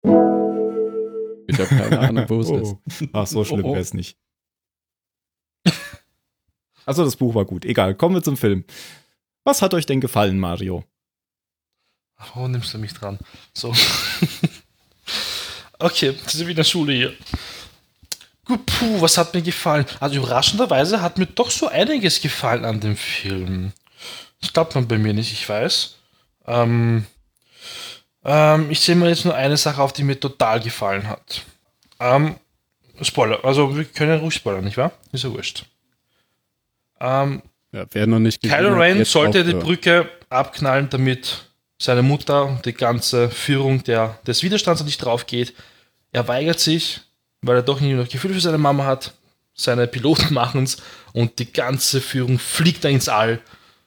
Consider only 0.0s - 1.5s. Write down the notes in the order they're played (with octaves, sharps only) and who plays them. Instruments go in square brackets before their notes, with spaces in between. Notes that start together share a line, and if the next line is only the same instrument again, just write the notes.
[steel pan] G#3 B3 E4 [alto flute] A4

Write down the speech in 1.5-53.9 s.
Ich habe keine Ahnung, wo es ist. Oh. Ach, so schlimm Oh, oh. wäre es nicht. Also das Buch war gut. Egal, kommen wir zum Film. Was hat euch denn gefallen, Mario? Wo nimmst du mich dran? So. okay, das ist wie in der Schule hier. Puh, was hat mir gefallen? Also überraschenderweise hat mir doch so einiges gefallen an dem Film. Das glaubt man bei mir nicht, ich weiß. Ähm, ähm, ich sehe mir jetzt nur eine Sache auf, die mir total gefallen hat. Ähm, Spoiler, also wir können ja ruhig spoilern, nicht wahr? Ist ja wurscht. Ähm, Ja, wer noch nicht Kylo Ren sollte die aufhören. Brücke abknallen, damit seine Mutter und die ganze Führung der, des Widerstands nicht drauf geht. Er weigert sich, weil er doch irgendwie noch Gefühl für seine Mama hat. Seine Piloten machen es und die ganze Führung fliegt da ins All.